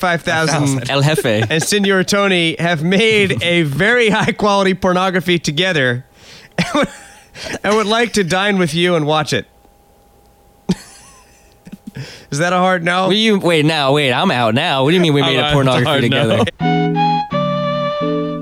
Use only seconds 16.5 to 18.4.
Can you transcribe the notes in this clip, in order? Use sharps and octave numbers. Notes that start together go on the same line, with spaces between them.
E3 B3 D4 G#4 F#5
G#5
D3 F#3 B3 D5
E3 B3 D4 A4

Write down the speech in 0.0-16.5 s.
five thousand El Jefe. and Senor Tony have made a very high quality pornography together, and would, and would like to dine with you and watch it. Is that a hard no? What you wait now? Wait, I'm out now. What do you mean we made I'm a out. pornography Hard no. together?